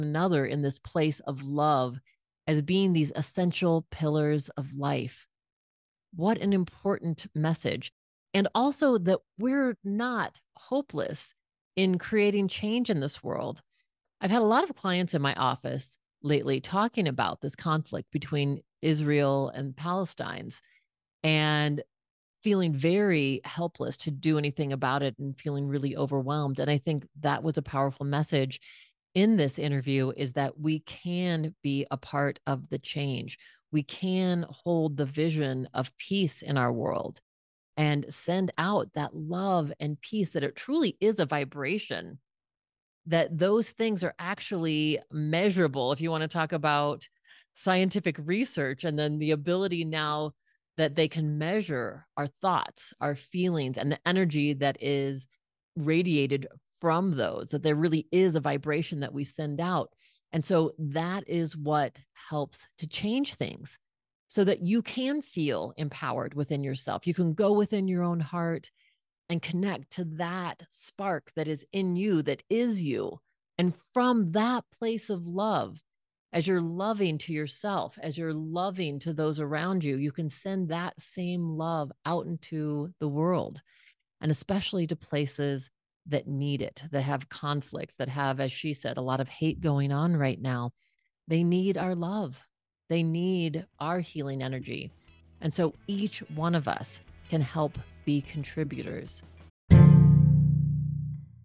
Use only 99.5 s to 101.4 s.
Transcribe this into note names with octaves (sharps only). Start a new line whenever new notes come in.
E2 A#2 D3 F3